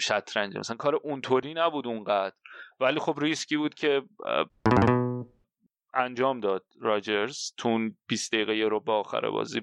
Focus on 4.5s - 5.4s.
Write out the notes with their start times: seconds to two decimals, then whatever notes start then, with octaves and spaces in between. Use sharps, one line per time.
4.66 A2
4.71 B2
4.77 G2
4.82 A#2
4.87 B2